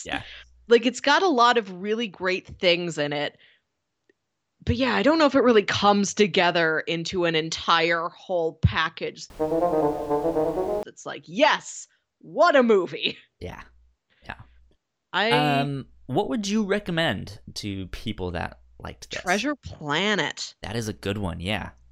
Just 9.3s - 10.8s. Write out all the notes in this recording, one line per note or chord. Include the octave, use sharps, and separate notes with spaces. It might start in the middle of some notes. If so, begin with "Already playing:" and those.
D#3
E3
F3
D#3
D3
D3
E3
D#3
E3
F#3
G#3